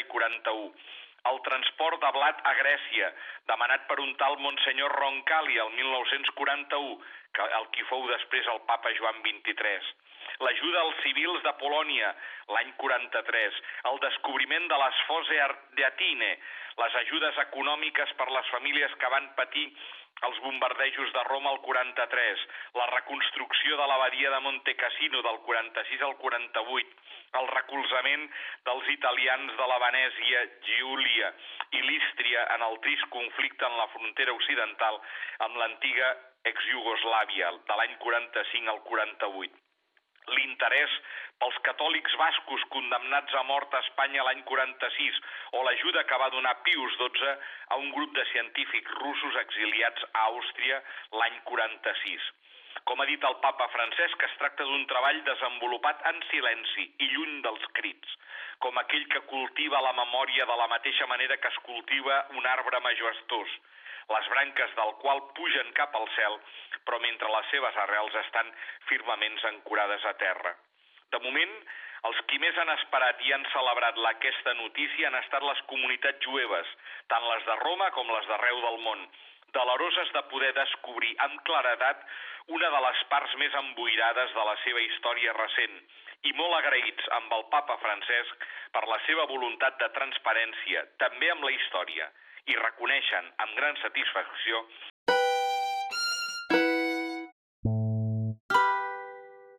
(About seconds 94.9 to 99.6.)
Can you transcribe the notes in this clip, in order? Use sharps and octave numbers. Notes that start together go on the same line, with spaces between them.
B4 G5
F6
E4 B4 F#5
A2
G4 B4 B5 F6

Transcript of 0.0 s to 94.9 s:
i 41, el transport de blat a Grècia, demanat per un tal Monsenyor Roncalli el 1941, que el qui fou després el papa Joan XXIII, l'ajuda als civils de Polònia l'any 43, el descobriment de les Fose d'Atine, les ajudes econòmiques per les famílies que van patir els bombardejos de Roma al 43, la reconstrucció de l'abadia de Monte Cassino del 46 al 48, el recolzament dels italians de la Venèsia, Giulia i l'Ístria en el trist conflicte en la frontera occidental amb l'antiga ex-Iugoslàvia de l'any 45 al 48 l'interès pels catòlics bascos condemnats a mort a Espanya l'any 46 o l'ajuda que va donar Pius XII a un grup de científics russos exiliats a Àustria l'any 46. Com ha dit el papa Francesc, es tracta d'un treball desenvolupat en silenci i lluny dels crits, com aquell que cultiva la memòria de la mateixa manera que es cultiva un arbre majestuós, les branques del qual pugen cap al cel, però mentre les seves arrels estan firmament ancorades a terra. De moment, els qui més han esperat i han celebrat aquesta notícia han estat les comunitats jueves, tant les de Roma com les d'arreu del món, deleroses de poder descobrir amb claredat una de les parts més emboirades de la seva història recent i molt agraïts amb el papa Francesc per la seva voluntat de transparència, també amb la història, i reconeixen amb gran satisfacció